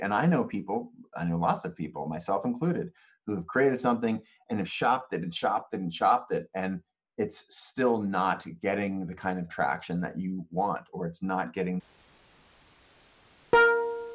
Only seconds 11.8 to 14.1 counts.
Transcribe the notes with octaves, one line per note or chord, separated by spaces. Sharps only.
A#4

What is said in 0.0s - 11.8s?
And I know people, I know lots of people, myself included, who have created something and have shopped it and shopped it and shopped it. And it's still not getting the kind of traction that you want or it's not getting